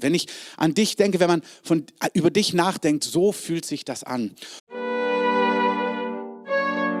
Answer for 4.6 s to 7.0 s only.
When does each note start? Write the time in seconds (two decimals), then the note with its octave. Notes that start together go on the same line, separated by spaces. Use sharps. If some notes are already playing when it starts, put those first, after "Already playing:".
4.74 G3 A#3 D4 B4
6.48 F#3 A#3 D4 C#5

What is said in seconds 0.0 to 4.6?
Wenn ich an dich denke, wenn man von, über dich nachdenkt, so fühlt sich das an.